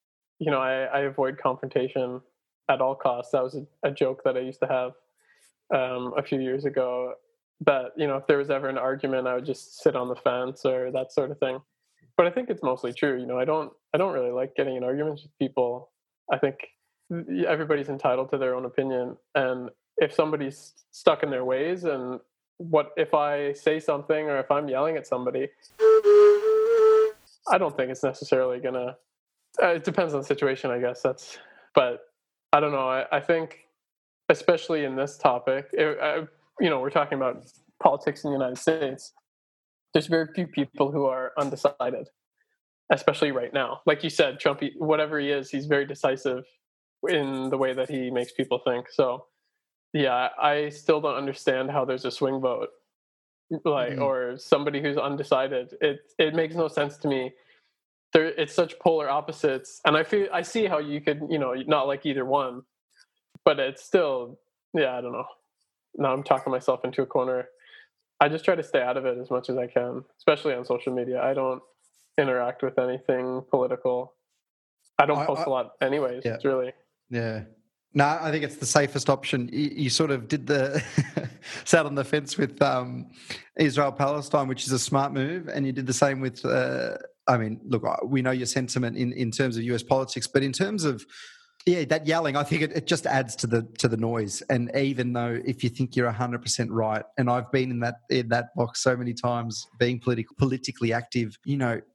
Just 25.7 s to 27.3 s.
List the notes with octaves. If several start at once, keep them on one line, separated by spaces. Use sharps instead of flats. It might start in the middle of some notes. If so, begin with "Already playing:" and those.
A4
G#4
A4
A#4
A4